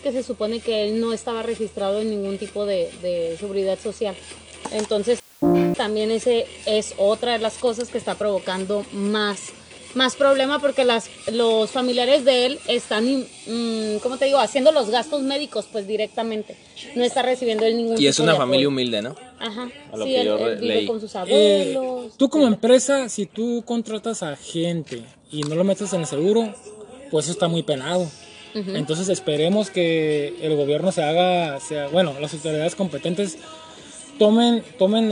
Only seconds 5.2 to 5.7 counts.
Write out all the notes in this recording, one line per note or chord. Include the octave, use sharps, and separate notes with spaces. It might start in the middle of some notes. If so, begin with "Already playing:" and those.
F3 D4